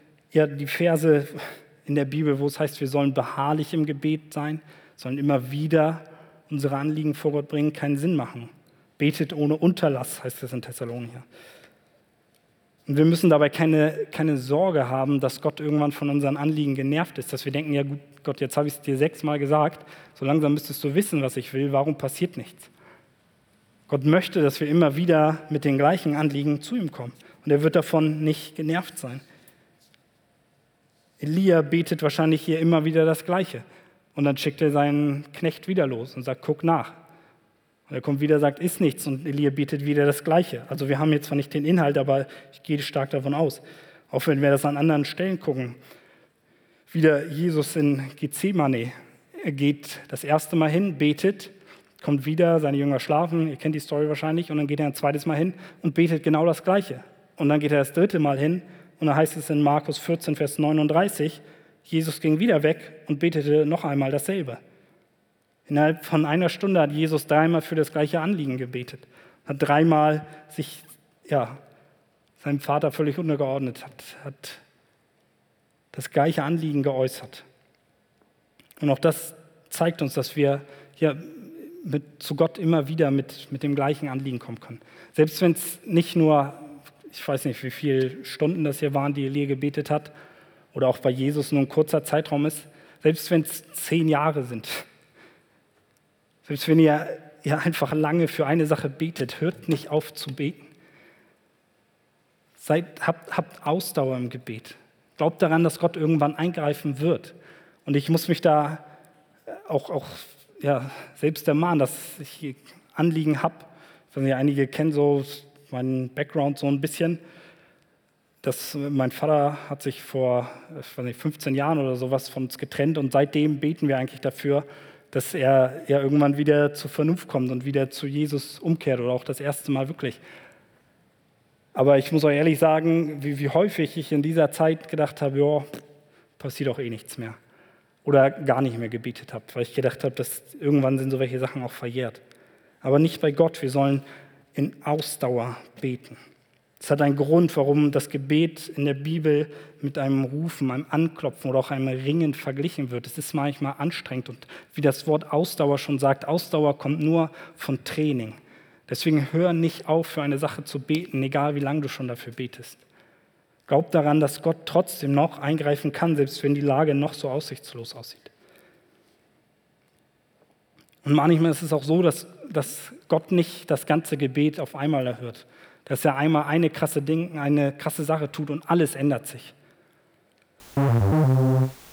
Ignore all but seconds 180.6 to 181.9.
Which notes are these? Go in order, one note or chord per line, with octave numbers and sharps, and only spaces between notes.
C#3
A#2
G2
D#3
C3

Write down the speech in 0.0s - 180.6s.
ja die Verse in der Bibel, wo es heißt, wir sollen beharrlich im Gebet sein, sollen immer wieder unsere Anliegen vor Gott bringen, keinen Sinn machen. Betet ohne Unterlass, heißt es in Thessalonicher. Und wir müssen dabei keine, keine Sorge haben, dass Gott irgendwann von unseren Anliegen genervt ist, dass wir denken, ja gut, Gott, jetzt habe ich es dir sechsmal gesagt, so langsam müsstest du wissen, was ich will, warum passiert nichts? Gott möchte, dass wir immer wieder mit den gleichen Anliegen zu ihm kommen. Und er wird davon nicht genervt sein. Elia betet wahrscheinlich hier immer wieder das Gleiche. Und dann schickt er seinen Knecht wieder los und sagt, guck nach. Und er kommt wieder, sagt, ist nichts. Und Elia betet wieder das Gleiche. Also wir haben jetzt zwar nicht den Inhalt, aber ich gehe stark davon aus. Auch wenn wir das an anderen Stellen gucken. Wieder Jesus in Gethsemane. Er geht das erste Mal hin, betet, kommt wieder, seine Jünger schlafen, ihr kennt die Story wahrscheinlich, und dann geht er ein zweites Mal hin und betet genau das Gleiche. Und dann geht er das dritte Mal hin und da heißt es in Markus 14, Vers 39, Jesus ging wieder weg und betete noch einmal dasselbe. Innerhalb von einer Stunde hat Jesus dreimal für das gleiche Anliegen gebetet, hat dreimal sich ja, seinem Vater völlig untergeordnet, hat, hat das gleiche Anliegen geäußert. Und auch das zeigt uns, dass wir ja, mit, zu Gott immer wieder mit, mit dem gleichen Anliegen kommen können. Selbst wenn es nicht nur, ich weiß nicht, wie viele Stunden das hier waren, die Elie gebetet hat, oder auch bei Jesus nur ein kurzer Zeitraum ist, selbst wenn es zehn Jahre sind, selbst wenn ihr, ihr einfach lange für eine Sache betet, hört nicht auf zu beten. Seid, habt, habt Ausdauer im Gebet. Glaubt daran, dass Gott irgendwann eingreifen wird. Und ich muss mich da auch, auch ja, selbst ermahnen, dass ich Anliegen habe. Einige kennen so meinen Background so ein bisschen. Das, mein Vater hat sich vor nicht, 15 Jahren oder sowas von uns getrennt und seitdem beten wir eigentlich dafür, dass er ja irgendwann wieder zur Vernunft kommt und wieder zu Jesus umkehrt oder auch das erste Mal wirklich. Aber ich muss euch ehrlich sagen, wie, wie häufig ich in dieser Zeit gedacht habe, ja, passiert auch eh nichts mehr. Oder gar nicht mehr gebetet habe, weil ich gedacht habe, dass irgendwann sind so welche Sachen auch verjährt. Aber nicht bei Gott, wir sollen in Ausdauer beten. Es hat einen Grund, warum das Gebet in der Bibel mit einem Rufen, einem Anklopfen oder auch einem Ringen verglichen wird. Es ist manchmal anstrengend und wie das Wort Ausdauer schon sagt, Ausdauer kommt nur von Training. Deswegen hör nicht auf, für eine Sache zu beten, egal wie lange du schon dafür betest. Glaub daran, dass Gott trotzdem noch eingreifen kann, selbst wenn die Lage noch so aussichtslos aussieht. Und manchmal ist es auch so, dass, dass Gott nicht das ganze Gebet auf einmal erhört dass er einmal eine krasse Ding, eine krasse Sache tut und alles ändert sich.